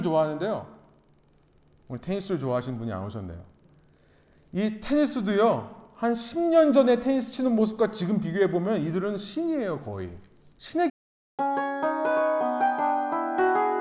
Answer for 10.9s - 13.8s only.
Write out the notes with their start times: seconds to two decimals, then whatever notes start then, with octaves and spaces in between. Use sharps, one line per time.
11.39 C#4
11.57 C#5
11.82 D#4
12.05 B4
12.17 C#6
12.40 B3
12.60 G5
12.78 D4
13.12 E4
13.38 F#4
13.55 G#4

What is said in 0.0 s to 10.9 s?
좋아하는데요. 오늘 테니스를 좋아하시는 분이 안 오셨네요. 이 테니스도요, 한 10년 전에 테니스 치는 모습과 지금 비교해보면 이들은 신이에요, 거의. 신의